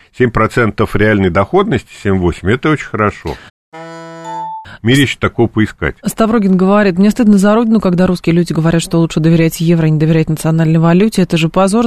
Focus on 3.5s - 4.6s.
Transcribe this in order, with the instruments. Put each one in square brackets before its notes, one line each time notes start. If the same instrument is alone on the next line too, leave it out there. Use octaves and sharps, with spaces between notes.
[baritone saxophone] E3
[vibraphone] A5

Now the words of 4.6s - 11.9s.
В мире еще такого поискать. Ставрогин говорит, мне стыдно за родину, когда русские люди говорят, что лучше доверять евро, а не доверять национальной валюте. Это же позор.